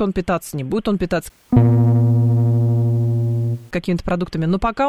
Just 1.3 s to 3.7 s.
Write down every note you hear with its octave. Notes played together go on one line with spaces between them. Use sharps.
A#2 B3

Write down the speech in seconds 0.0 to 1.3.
он питаться, не будет он питаться